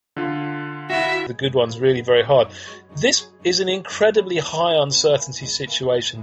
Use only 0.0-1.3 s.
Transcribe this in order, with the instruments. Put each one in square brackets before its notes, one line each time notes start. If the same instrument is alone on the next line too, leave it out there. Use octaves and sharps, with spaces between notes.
[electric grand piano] D3 F4
[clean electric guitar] E4 F#4 [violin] E5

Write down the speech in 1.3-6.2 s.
the good ones, really very hard. This is an incredibly high uncertainty situation.